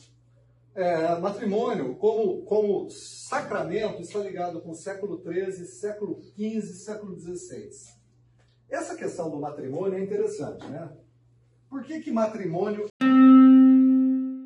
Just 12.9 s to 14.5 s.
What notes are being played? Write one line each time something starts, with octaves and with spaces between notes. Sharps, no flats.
C4